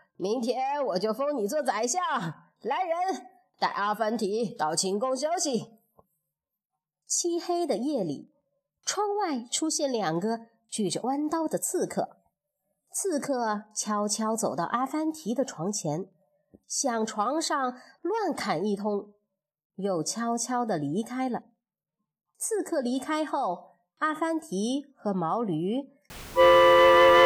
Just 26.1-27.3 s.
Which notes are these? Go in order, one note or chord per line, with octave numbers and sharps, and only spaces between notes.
F4 A4 C5 B5 D6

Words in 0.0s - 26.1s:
明天我就封你做宰相。来人，带阿凡提到寝宫休息。漆黑的夜里，窗外出现两个举着弯刀的刺客。刺客悄悄走到阿凡提的床前，向床上乱砍一通，又悄悄地离开了。刺客离开后，阿凡提和毛驴。